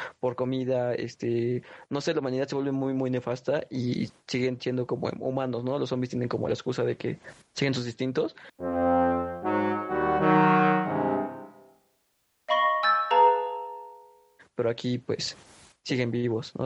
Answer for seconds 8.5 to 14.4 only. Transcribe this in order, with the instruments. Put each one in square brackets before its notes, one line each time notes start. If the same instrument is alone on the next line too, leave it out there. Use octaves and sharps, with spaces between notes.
[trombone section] F2 C4
G#2 F#3
D#2 G3 F#4
D#3 F#3
G2 C3 E3 G#3
[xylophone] D#5 F5 B5 C#6 A#6 G7
G#5 E6 G6 A6
G#4 B4 F5 A5 A#5